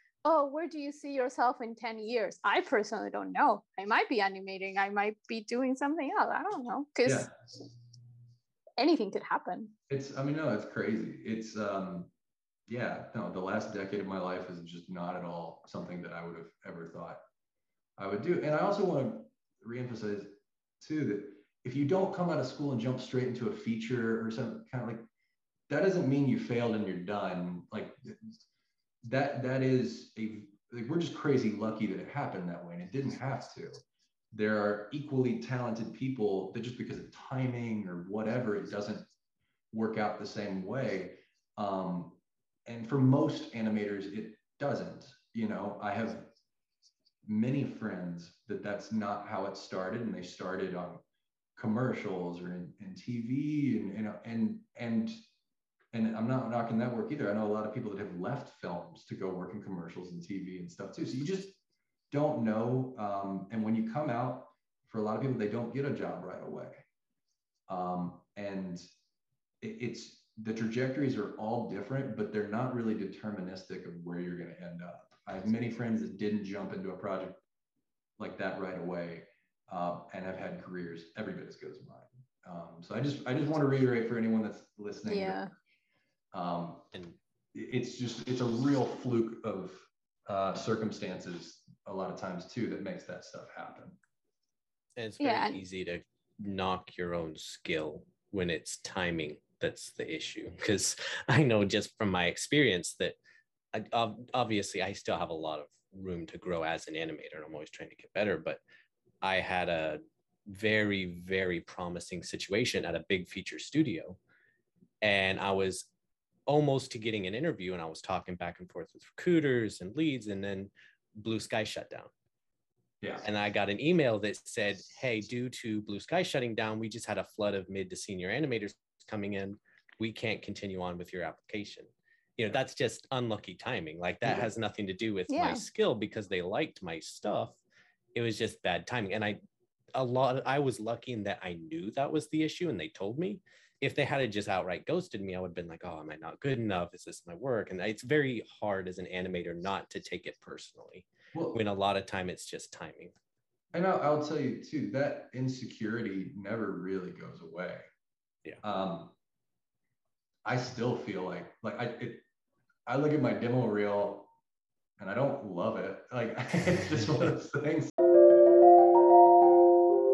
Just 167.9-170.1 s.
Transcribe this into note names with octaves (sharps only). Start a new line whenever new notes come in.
F4 C5 E5
D5
D5
F4 C5 E5
F5
G5
F4 C5 A#5
F5
F5
F4 C5 G5
G4 C5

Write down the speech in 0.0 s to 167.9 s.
oh where do you see yourself in 10 years i personally don't know i might be animating i might be doing something else i don't know because yeah. Anything could happen it's i mean no it's crazy it's um yeah no the last decade of my life is just not at all something that i would have ever thought i would do and i also want to reemphasize too that if you don't come out of school and jump straight into a feature or something kind of like that doesn't mean you failed and you're done. Like that, that is a, like, we're just crazy lucky that it happened that way and it didn't have to. There are equally talented people that just because of timing or whatever, it doesn't work out the same way. Um, and for most animators, it doesn't. You know, I have many friends that that's not how it started, and they started on commercials or in, in TV, and know, and and and I'm not knocking that work either. I know a lot of people that have left films to go work in commercials and TV and stuff too. So you just don't know. Um, and when you come out, for a lot of people, they don't get a job right away. Um, and it, it's the trajectories are all different, but they're not really deterministic of where you're going to end up. I have many friends that didn't jump into a project like that right away uh, and have had careers every bit as good as mine. Um, so I just I just want to reiterate for anyone that's listening. Yeah. Um, and it's just it's a real fluke of uh, circumstances a lot of times too that makes that stuff happen. And it's very yeah. easy to knock your own skill when it's timing that's the issue because I know just from my experience that I, obviously I still have a lot of room to grow as an animator. and I'm always trying to get better, but I had a very, very promising situation at a big feature studio. And I was almost to getting an interview and I was talking back and forth with recruiters and leads, and then Blue Sky shut down. Yeah. And I got an email that said, Hey, due to Blue Sky shutting down, we just had a flood of mid to senior animators coming in. We can't continue on with your application. You know, that's just unlucky timing. Like that yeah. has nothing to do with yeah. my skill because they liked my stuff. It was just bad timing. And I, a lot, I was lucky in that I knew that was the issue and they told me. If they had it just outright ghosted me, I would have been like, oh, am I not good enough? Is this my work? And it's very hard as an animator not to take it personally well, when a lot of time it's just timing. And I'll, I'll tell you too, that insecurity never really goes away. Yeah. Um, I still feel like, like I, it, I look at my demo reel and I don't love it. Like it's just one of those things.